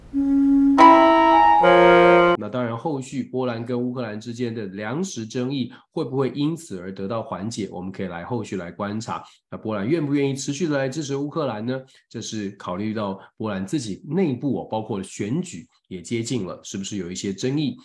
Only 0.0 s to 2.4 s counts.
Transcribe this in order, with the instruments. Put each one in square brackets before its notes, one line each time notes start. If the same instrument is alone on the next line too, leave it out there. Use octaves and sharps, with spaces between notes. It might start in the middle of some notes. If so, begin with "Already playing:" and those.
[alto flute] C#4
[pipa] C3 B5 [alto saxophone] E4 [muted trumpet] A#5
[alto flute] G#5
[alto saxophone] F3 [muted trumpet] A#4 [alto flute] C#5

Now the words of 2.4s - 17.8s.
那当然，后续波兰跟乌克兰之间的粮食争议会不会因此而得到缓解？我们可以来后续来观察。那波兰愿不愿意持续的来支持乌克兰呢？这是考虑到波兰自己内部哦，包括选举也接近了，是不是有一些争议？